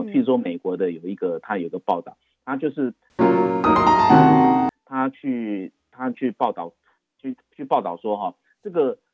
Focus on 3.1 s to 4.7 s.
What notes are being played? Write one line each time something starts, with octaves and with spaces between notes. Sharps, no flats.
F#3 A#3 C#4 F4
F#3 A#3 D#4 A#4 D#6
C6
A#5
A5
C3 D#3 A#3 C#4 F#4 F#5